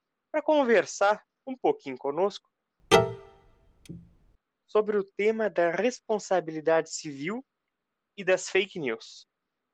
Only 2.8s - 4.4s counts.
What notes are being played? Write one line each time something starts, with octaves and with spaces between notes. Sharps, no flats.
G4 A4 A#4 E5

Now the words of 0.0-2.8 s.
para conversar um pouquinho conosco